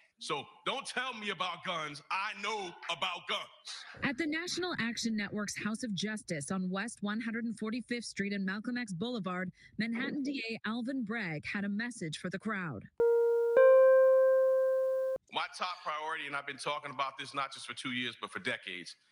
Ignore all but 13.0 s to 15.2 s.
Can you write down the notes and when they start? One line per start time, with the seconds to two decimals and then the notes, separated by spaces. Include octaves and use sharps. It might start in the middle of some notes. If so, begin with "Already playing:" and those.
Already playing: A#4
13.57 C5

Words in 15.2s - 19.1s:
My top priority, and I've been talking about this not just for two years, but for decades,